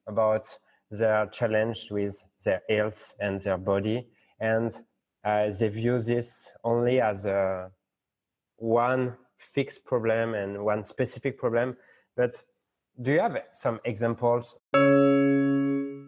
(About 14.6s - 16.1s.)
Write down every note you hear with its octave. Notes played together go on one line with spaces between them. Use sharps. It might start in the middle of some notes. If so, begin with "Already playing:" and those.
C#3 C#5 E6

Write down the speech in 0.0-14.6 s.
about their challenge with their health and their body, and uh, they view this only as a one fixed problem and one specific problem. But do you have some examples